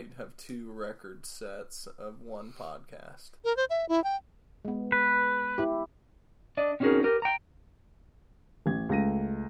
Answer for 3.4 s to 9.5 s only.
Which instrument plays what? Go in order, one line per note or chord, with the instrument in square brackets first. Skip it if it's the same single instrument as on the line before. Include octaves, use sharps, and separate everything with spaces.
[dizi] A#4
C5
E5
E4
G5
[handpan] G#3 B3
[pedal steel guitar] B4
[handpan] E4 G4
[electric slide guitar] D4 D5 D#5
C4 C#4 D#4 F#4 G#4 A#4
G4 A#4 B4
G5 A#5
[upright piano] A1 G#6
C#2 A3 A#6 D#7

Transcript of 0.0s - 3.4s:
you'd have two record sets of one podcast.